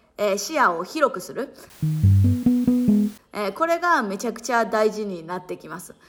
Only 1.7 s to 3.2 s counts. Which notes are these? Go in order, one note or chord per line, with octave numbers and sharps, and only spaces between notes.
D#3
G2
B3
B3
B3
G#3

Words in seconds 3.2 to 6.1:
えー、これがめちゃくちゃ大事になってきます。